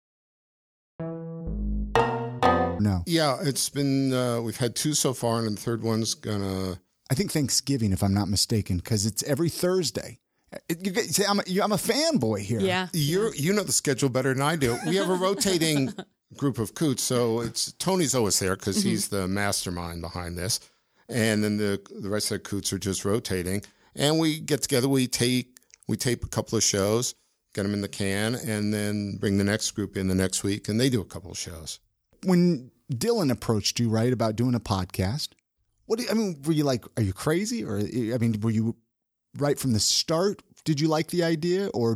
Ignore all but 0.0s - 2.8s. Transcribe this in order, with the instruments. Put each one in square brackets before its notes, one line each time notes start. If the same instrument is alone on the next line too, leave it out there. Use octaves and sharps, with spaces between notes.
[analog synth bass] E3
G#1
[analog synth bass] B2 [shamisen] A#3 A#4
[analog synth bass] F2 [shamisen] F3 G3 B3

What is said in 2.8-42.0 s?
no? yeah, it's been, uh, we've had two so far, and the third one's gonna. I think Thanksgiving, if I'm not mistaken, because it's every Thursday. You say I'm a, you- I'm a fanboy here. Yeah. You're, you know the schedule better than I do. We have a rotating group of coots. So it's Tony's always there because mm-hmm. he's the mastermind behind this. And then the, the rest of the coots are just rotating and we get together. We take, we tape a couple of shows, get them in the can and then bring the next group in the next week and they do a couple of shows. When Dylan approached you, right, about doing a podcast, what do you, I mean, were you like, are you crazy? Or, I mean, were you right from the start? Did you like the idea or